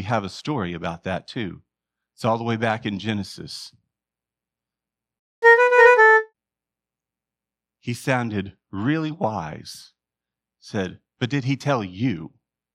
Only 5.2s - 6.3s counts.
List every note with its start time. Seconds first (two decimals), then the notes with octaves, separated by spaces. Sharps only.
5.44 A#4
5.58 B4
5.71 B4
5.78 A#4
5.84 B4
5.98 A4